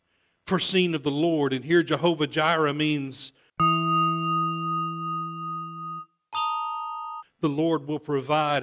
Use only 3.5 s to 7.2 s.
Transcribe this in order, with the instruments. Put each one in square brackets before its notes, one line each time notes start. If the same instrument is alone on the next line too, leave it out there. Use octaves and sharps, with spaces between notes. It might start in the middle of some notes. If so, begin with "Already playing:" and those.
[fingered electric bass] E3 [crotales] D#6
[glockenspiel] A5 A#5 D#6 F7 G7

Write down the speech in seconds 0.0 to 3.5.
foreseen of the Lord, and here Jehovah Jireh means